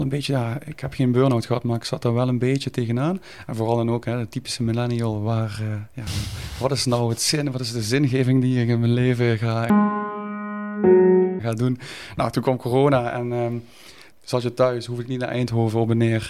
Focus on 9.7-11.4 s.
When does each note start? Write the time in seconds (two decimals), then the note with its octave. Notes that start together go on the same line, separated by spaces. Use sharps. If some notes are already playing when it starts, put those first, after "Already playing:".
Already playing: G#3
10.84 F#3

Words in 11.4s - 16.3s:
ga doen? Nou, toen kwam corona en ehm, zat je thuis, hoef ik niet naar Eindhoven op en neer.